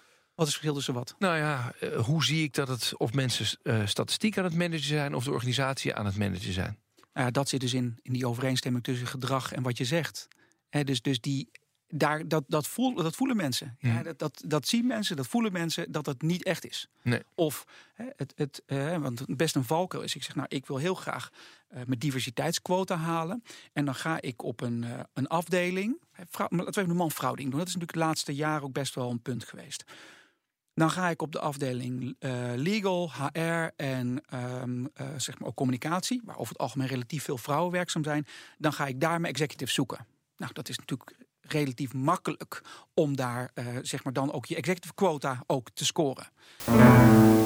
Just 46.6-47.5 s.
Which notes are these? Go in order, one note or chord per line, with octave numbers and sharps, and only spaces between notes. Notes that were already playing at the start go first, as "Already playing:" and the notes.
A#2
A3
B2
A2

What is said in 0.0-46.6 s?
Wat is het verschil tussen wat? Nou ja, eh, hoe zie ik dat het of mensen uh, statistiek aan het managen zijn of de organisatie aan het managen zijn? Nou ja, dat zit dus in, in die overeenstemming tussen gedrag en wat je zegt. dus, dus die daar, dat, dat, voel, dat voelen mensen. Ja, dat, dat, dat zien mensen, dat voelen mensen dat het niet echt is. Nee. Of het, het, uh, want best een valkuil is. Ik zeg, nou, ik wil heel graag uh, mijn diversiteitsquota halen. En dan ga ik op een, uh, een afdeling. Vrouw, laten we even een man-vrouw ding doen. Dat is natuurlijk de laatste jaren ook best wel een punt geweest. Dan ga ik op de afdeling legal, HR en um, zeg maar ook communicatie, waar over het algemeen relatief veel vrouwen werkzaam zijn. Dan ga ik daar mijn executive zoeken. Nou, dat is natuurlijk relatief makkelijk om daar uh, zeg maar dan ook je executive quota ook te scoren.